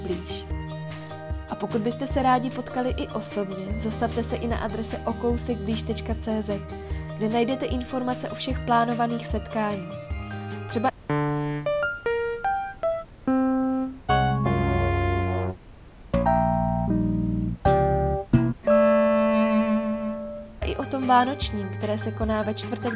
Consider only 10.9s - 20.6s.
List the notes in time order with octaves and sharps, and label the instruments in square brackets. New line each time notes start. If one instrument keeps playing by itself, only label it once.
[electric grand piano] D3
D5
F6
A#4
G5
E5
C4
[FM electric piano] C2 G#3 C#5 [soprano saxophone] F#5
[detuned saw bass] F#2 [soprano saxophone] F4
[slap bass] A#1 [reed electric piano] C#5
[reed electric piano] E5 G5 A#5
G3 D#4
[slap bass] C#2 C3 F3 [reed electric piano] G4 D5 G5
[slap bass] A1 B2 A#3 [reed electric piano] E4
[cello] A3 [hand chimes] D5 E6